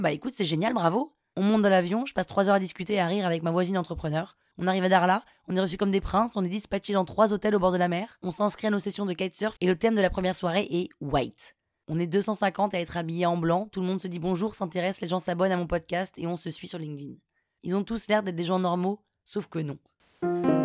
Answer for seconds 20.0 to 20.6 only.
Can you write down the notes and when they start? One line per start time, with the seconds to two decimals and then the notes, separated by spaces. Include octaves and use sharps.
20.22 F3 F4
20.44 C4
20.48 D#3 D#4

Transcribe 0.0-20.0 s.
Bah écoute, c'est génial, bravo. On monte dans l'avion, je passe trois heures à discuter et à rire avec ma voisine entrepreneur. On arrive à Darla, on est reçu comme des princes, on est dispatché dans trois hôtels au bord de la mer, on s'inscrit à nos sessions de kitesurf et le thème de la première soirée est White. On est 250 à être habillés en blanc, tout le monde se dit bonjour, s'intéresse, les gens s'abonnent à mon podcast et on se suit sur LinkedIn. Ils ont tous l'air d'être des gens normaux, sauf que non.